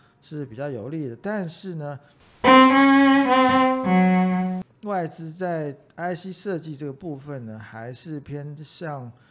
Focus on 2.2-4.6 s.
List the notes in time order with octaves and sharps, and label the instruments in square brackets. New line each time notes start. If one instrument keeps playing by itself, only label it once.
[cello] C4
C#4
C4
F#3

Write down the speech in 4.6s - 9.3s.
外资在 IC 设计这个部分呢，还是偏向